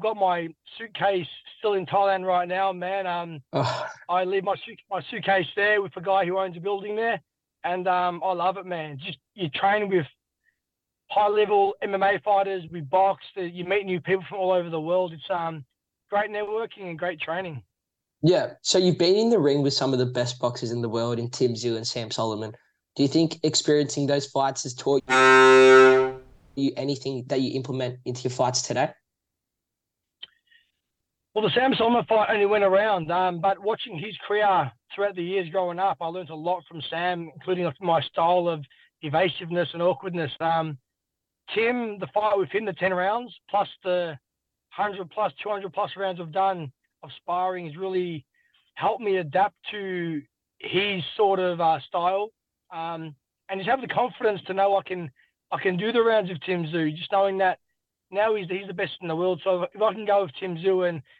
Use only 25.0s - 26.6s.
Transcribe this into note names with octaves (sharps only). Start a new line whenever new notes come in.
C3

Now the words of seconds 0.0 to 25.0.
got my suitcase still in Thailand right now, man. Um, oh. I leave my my suitcase there with a guy who owns a building there, and um, I love it, man. Just you train with high level MMA fighters. We box. You meet new people from all over the world. It's um great networking and great training. Yeah. So you've been in the ring with some of the best boxers in the world, in Tim Tszyu and Sam Soliman. Do you think experiencing those fights has taught